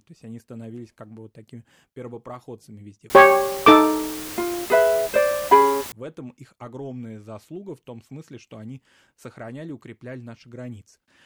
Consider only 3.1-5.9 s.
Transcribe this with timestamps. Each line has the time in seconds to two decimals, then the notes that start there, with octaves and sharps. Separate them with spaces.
3.15 G4 C#5
3.66 D#4 A4 D6
4.38 F4
4.70 G#4 B4 E5
5.14 C5 D5
5.51 C#4 G#4 B5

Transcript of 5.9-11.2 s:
В этом их огромная заслуга в том смысле, что они сохраняли, укрепляли наши границы.